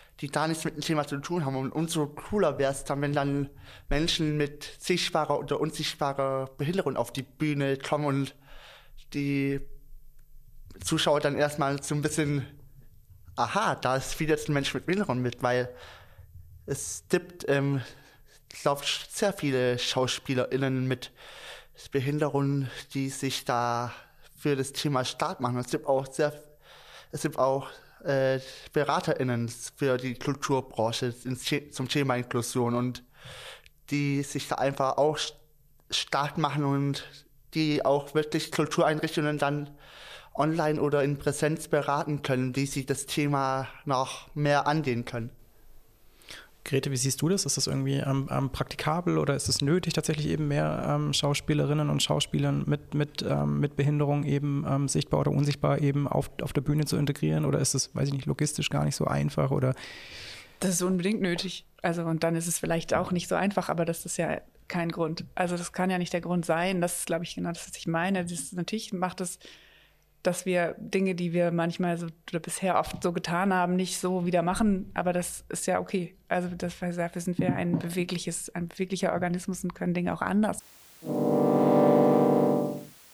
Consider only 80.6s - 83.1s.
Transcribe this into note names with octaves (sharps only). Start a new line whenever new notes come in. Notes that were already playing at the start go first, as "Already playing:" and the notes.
A#2 D3 D#3 G3 B3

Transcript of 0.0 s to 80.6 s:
die da nichts mit dem Thema zu tun haben. Und umso cooler wäre es dann, wenn dann Menschen mit sichtbarer oder unsichtbarer Behinderung auf die Bühne kommen und die Zuschauer dann erstmal so ein bisschen, aha, da ist viel jetzt ein Mensch mit Behinderung mit, weil es gibt ähm, ich glaube, sehr viele SchauspielerInnen mit Behinderungen, die sich da für das Thema stark machen. Es gibt auch sehr, es gibt auch äh, BeraterInnen für die Kulturbranche zum Thema Inklusion und die sich da einfach auch stark machen und die auch wirklich Kultureinrichtungen dann online oder in Präsenz beraten können, die sich das Thema noch mehr angehen können. Grete, wie siehst du das? Ist das irgendwie ähm, ähm, praktikabel oder ist es nötig, tatsächlich eben mehr ähm, Schauspielerinnen und Schauspielern mit, mit, ähm, mit Behinderung eben ähm, sichtbar oder unsichtbar eben auf, auf der Bühne zu integrieren? Oder ist es, weiß ich nicht, logistisch gar nicht so einfach? Oder? Das ist unbedingt nötig. Also, und dann ist es vielleicht auch nicht so einfach, aber das ist ja kein Grund. Also, das kann ja nicht der Grund sein. Das ist, glaube ich, genau das, was ich meine. Das, natürlich macht es dass wir Dinge, die wir manchmal so oder bisher oft so getan haben, nicht so wieder machen. Aber das ist ja okay. Also das, dafür sind wir ein bewegliches, ein beweglicher Organismus und können Dinge auch anders